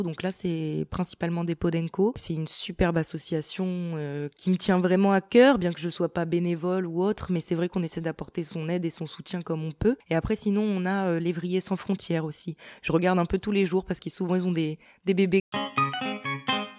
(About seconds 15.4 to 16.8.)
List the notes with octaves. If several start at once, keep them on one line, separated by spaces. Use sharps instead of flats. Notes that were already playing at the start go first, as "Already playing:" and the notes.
G#3 C#4
C#3 D#6
F#5
G#3 C4
C#3 C#5
G#3 C4 C5